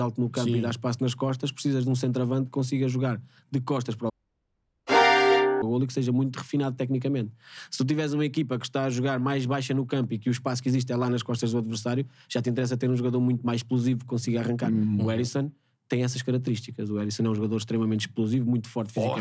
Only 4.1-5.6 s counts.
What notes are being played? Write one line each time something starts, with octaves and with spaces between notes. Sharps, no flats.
C3 D4 G4 A#4 F5 F#5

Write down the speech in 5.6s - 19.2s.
o golo e que seja muito refinado tecnicamente. Se tu tiveres uma equipa que está a jogar mais baixa no campo e que o espaço que existe é lá nas costas do adversário, já te interessa ter um jogador muito mais explosivo que consiga arrancar. O Erisson tem essas características. O Erisson é um jogador extremamente explosivo, muito forte Forte.